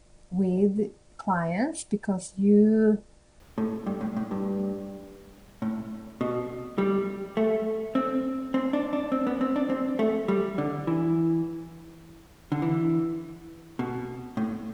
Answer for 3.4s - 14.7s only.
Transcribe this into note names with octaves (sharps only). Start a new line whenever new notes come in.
A2
G2
A2
A2
G2
A2
B2
G3
A3
C4
C4
D4
D4
C4
B3
C4
D4
C4
A3
G3
D3
E3
D3
E3
B2
A2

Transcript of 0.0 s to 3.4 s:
with clients because you